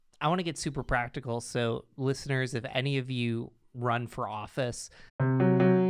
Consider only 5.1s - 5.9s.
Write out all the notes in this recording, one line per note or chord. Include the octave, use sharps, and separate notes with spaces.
C3
F#3
F#3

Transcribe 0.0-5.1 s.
I want to get super practical. So, listeners, if any of you run for office,